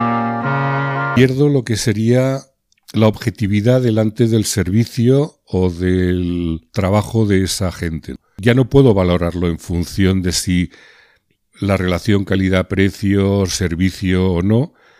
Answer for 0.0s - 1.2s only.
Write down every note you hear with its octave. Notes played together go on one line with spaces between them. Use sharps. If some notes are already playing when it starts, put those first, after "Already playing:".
Already playing: A#2 A#3 C#4 G4 D5
C#3 F4 A#4 D5
F4 A#4 D5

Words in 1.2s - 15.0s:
Pierdo lo que sería la objetividad delante del servicio o del trabajo de esa gente. Ya no puedo valorarlo en función de si la relación calidad-precio, servicio o no,